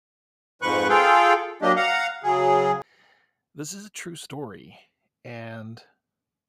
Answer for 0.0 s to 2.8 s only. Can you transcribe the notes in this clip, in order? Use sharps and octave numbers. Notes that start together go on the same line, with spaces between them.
F2 G#2 F3 B4 C#6 F#6
F4 G#4 A4 F5 G5
F#3 A#3 D4 G4 D#5
F5 F#5 A#5
C#3 F#3 G#4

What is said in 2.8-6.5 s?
This is a true story. And